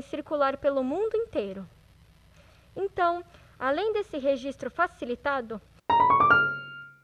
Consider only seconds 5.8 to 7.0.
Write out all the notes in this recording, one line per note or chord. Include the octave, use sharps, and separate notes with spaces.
A#5
B5
C#6
D6
F6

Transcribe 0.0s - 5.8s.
circular pelo mundo inteiro. Então, além desse registro facilitado,